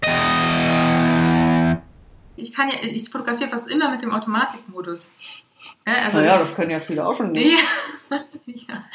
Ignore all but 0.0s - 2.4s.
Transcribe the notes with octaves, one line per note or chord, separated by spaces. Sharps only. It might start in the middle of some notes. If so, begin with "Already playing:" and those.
E2 D#5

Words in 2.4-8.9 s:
Ich kann ja, ich fotografiere fast immer mit dem Automatikmodus. Ja, also naja, das können ja viele auch schon nicht. ja. ja.